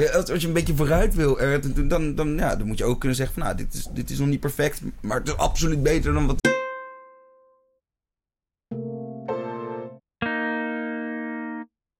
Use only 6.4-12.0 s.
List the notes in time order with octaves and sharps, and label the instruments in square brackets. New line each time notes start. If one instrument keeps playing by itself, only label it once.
[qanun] C5
[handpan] C3 A3 A#3
[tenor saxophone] A#2 [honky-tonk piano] A4 C5
[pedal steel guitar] A#3 D#4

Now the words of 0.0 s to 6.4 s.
ja, als, als je een beetje vooruit wil, dan, dan, ja, dan moet je ook kunnen zeggen van... Nou, dit is, dit is nog niet perfect, maar het is absoluut beter dan wat,